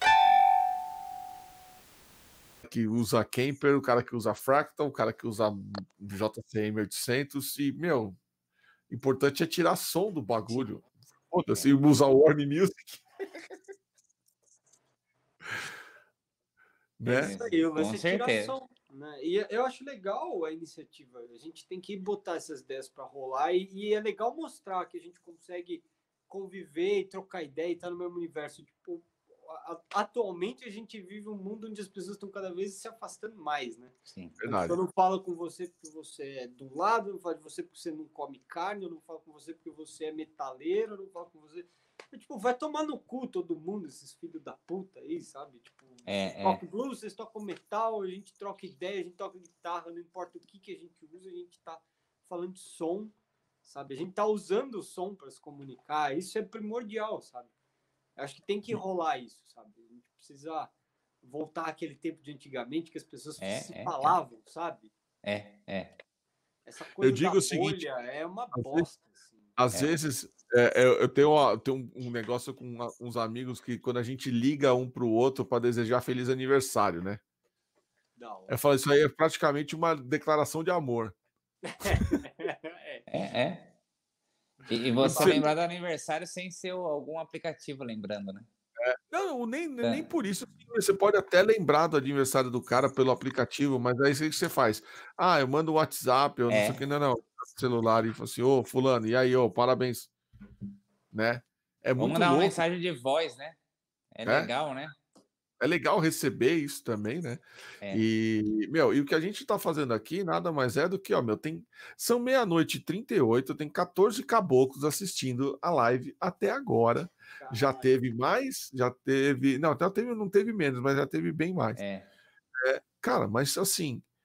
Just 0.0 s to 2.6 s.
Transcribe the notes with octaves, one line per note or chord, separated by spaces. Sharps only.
F#5 G5 A5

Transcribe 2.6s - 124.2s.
que usa Kemper, o cara que usa Fractal, o cara que usa JCM 800 e, meu, importante é tirar som do bagulho. Foda-se, usar o Warm Music. né? É isso aí, vai Com ser som, né? E eu acho legal a iniciativa. A gente tem que botar essas ideias para rolar e, e, é legal mostrar que a gente consegue conviver e trocar ideia e estar tá no mesmo universo. Tipo, atualmente a gente vive um mundo onde as pessoas estão cada vez se afastando mais, né? Sim, verdade. Eu não falo com você porque você é do lado, eu não falo com você porque você não come carne, eu não falo com você porque você é metaleiro, eu não falo com você. Eu, tipo, vai tomar no cu todo mundo, esses filhos da puta aí, sabe? Tipo, é, toca é. blues, vocês tocam metal, a gente troca ideia, a gente toca guitarra, não importa o que, que a gente usa, a gente tá falando de som, sabe? A gente tá usando o som para se comunicar, isso é primordial, sabe? Acho que tem que rolar isso, sabe? A gente precisa voltar àquele tempo de antigamente que as pessoas é, se é, falavam, é. sabe? É, é. Essa coisa eu digo o seguinte, é uma bosta. Assim. Às é. vezes é, eu, eu, tenho, eu tenho um negócio com uns amigos que quando a gente liga um para o outro para desejar feliz aniversário, né? Não. Eu falo, isso aí é praticamente uma declaração de amor. é, é. E, e você, lembrar do aniversário sem ser algum aplicativo lembrando, né? É, não, nem, é. nem por isso. Você pode até lembrar do aniversário do cara pelo aplicativo, mas aí o que você faz? Ah, eu mando o WhatsApp, eu não é. sei o que, não, não. Celular e falo assim, ô, Fulano, e aí, ô, parabéns. Né? É Vamos muito mandar louco. uma mensagem de voz, né? É, é, legal, né? É legal receber isso também, né? É. E, meu, e o que a gente tá fazendo aqui nada mais é do que, ó, meu, tem. São meia-noite e 38, tem 14 caboclos assistindo a live até agora. Caralho. Já teve mais, já teve. Não, até teve, não teve menos, mas já teve bem mais. É. é cara, mas assim,